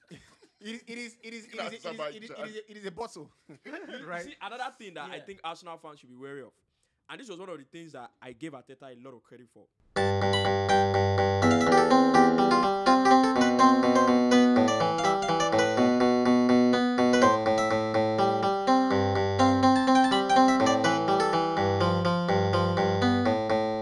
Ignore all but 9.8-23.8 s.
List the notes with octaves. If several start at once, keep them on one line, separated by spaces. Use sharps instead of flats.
G2 A5
G2
B5
G2
G2 G5
G2
G2
E2 E5
F5
E5
E2
G4
A4
C4
E2 G4
G3
F4
G3
C4 F4
G4
C4
A4
B2
B4
C4 C5
B2
C5
B2
B3 B4
A2
D5
E3
F5
G3 E5
F5
E3
D5
A2
B4
B2
B2
B2
B2
B3
B2
B4
A2 C5
A2
E5
A2
A2
G3
G3
C4
G2
G2
C4 F5
C4
A5
C4
G5
A5
G3 B5
G5
C4
E5
A2
D5
E3 B4
G3
A4
E3
G2
F3
F3
G2
F3
G2
B3
A2
A2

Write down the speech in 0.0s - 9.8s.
it, is it is it is it is, it is, it is, Azerbaijan. it is, it is a bottle, right? See, another thing that I think Arsenal fans should be wary of, and this was one of the things that I gave Arteta a lot of credit for.